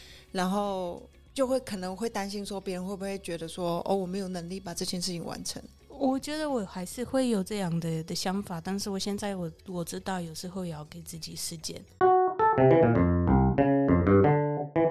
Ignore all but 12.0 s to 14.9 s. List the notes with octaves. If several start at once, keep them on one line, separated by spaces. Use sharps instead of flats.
F#4
A4
C3
E3
A#2
F2
C2
C#3
F2
G2
D3
E3